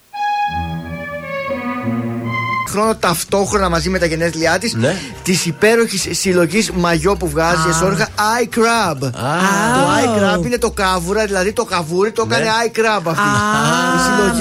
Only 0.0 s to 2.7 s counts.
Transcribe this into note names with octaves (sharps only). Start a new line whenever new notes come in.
G#5
E2
D5
C#5
B3
A#2
C6